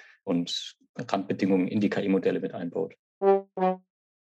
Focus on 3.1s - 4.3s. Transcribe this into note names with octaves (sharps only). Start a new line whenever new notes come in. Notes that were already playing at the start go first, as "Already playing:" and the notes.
G3
F#3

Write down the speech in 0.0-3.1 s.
und Randbedingungen in die KI-Modelle mit einbaut.